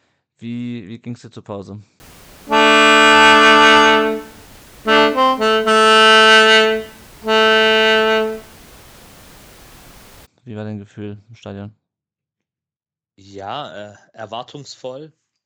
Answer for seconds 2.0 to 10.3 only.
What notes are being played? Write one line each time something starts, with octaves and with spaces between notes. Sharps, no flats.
A3 D4
A3 D4
C4
A3
A3
A3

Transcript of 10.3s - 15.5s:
Wie war dein Gefühl im Stadion? Ja, äh, erwartungsvoll,